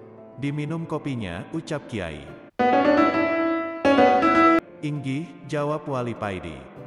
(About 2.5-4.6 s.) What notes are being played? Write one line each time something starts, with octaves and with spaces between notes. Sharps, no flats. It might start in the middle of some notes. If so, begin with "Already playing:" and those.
B3
C#4
D4
E4
E4
C#4
B3
E4
E4